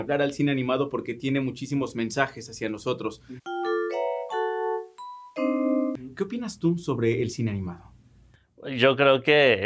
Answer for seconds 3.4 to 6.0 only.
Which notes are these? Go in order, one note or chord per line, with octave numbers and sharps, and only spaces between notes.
F4 G5
F4 A4 D6
B4 C#5 E5 F#5 A#5
F#4 A4 F#5 A5 C#6
B5
C4 D4 D#4 C5 D#5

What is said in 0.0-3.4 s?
hablar al cine animado porque tiene muchísimos mensajes hacia nosotros.